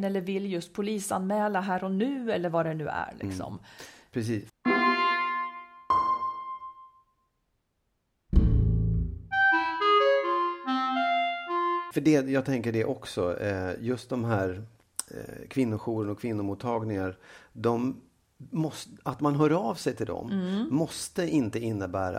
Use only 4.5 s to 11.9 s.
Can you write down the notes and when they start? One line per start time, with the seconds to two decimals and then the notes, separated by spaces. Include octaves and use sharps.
4.66 B3 E4 F4 G4 C6
5.90 C6
8.33 A1 E2
9.32 G5
9.52 E4
9.81 G#4
10.00 C#5
10.24 F4
10.66 C4
10.96 F5
11.49 F4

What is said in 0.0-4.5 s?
eller vill just polisanmäla här och nu eller vad det nu är liksom. Precis,